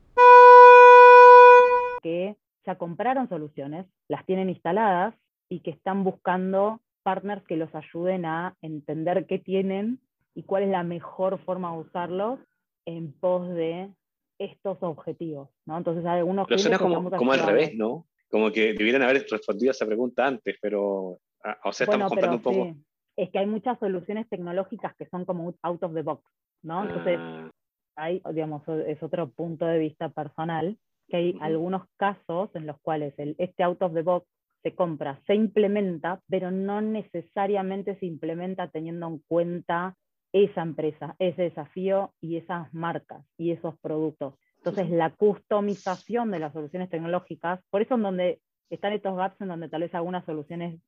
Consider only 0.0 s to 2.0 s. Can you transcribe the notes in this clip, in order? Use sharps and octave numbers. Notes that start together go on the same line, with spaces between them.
B4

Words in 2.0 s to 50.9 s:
que ya compraron soluciones, las tienen instaladas y que están buscando partners que los ayuden a entender qué tienen y cuál es la mejor forma de usarlos en pos de estos objetivos, ¿no? Entonces hay algunos... Pero suena como, como al revés, ¿no? Como que debieran haber respondido a esa pregunta antes, pero, ah, o sea, estamos un poco... Es que hay muchas soluciones tecnológicas que son como out of the box, ¿no? Entonces, Ah, hay, digamos, es otro punto de vista personal, que hay algunos casos en los cuales el, este out of the box se compra, se implementa, pero no necesariamente se implementa teniendo en cuenta esa empresa, ese desafío y esas marcas y esos productos. Entonces, la customización de las soluciones tecnológicas, por eso en donde están estos gaps en donde tal vez algunas soluciones